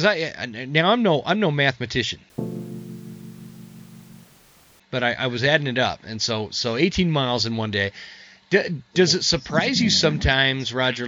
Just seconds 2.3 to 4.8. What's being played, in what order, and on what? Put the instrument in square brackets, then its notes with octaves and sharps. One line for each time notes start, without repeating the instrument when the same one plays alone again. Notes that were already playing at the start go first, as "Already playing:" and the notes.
[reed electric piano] B2 D3 F3 A3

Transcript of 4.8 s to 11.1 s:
but I, I was adding it up, and so so 18 miles in one day. D- does it surprise you sometimes, Rodger,